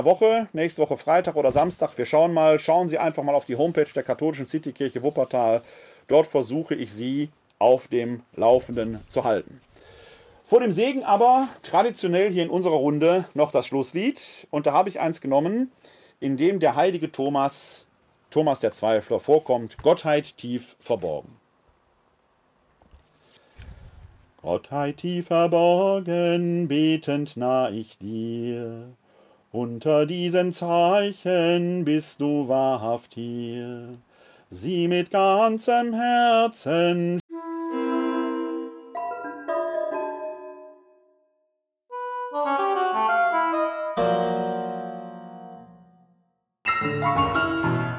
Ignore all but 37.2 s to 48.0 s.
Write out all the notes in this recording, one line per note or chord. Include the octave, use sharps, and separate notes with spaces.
E4
C4 A#4
F5 B5
B4
D4
F4 D5 E5 B5 D#6
D#5
D4 F#4 D#5 A5
B4
D4
C#4
G4
F#4
A3
F5
E4
D#5
F3 F#3 A#3 C5 D5 F5
E6 A#6 C7 E7 F7
A2 D3
F5 B5 C#6
G#1 C#2 C#6 F7
E4 E6 F6
A1 B2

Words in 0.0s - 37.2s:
Woche, nächste Woche Freitag oder Samstag. Wir schauen mal, schauen Sie einfach mal auf die Homepage der katholischen Citykirche Wuppertal. Dort versuche ich Sie auf dem Laufenden zu halten. Vor dem Segen aber traditionell hier in unserer Runde noch das Schlusslied. Und da habe ich eins genommen, in dem der heilige Thomas, Thomas der Zweifler, vorkommt. Gottheit tief verborgen. Gottheit tief verborgen, betend nah ich dir. Unter diesen Zeichen bist du wahrhaft hier. Sieh mit ganzem Herzen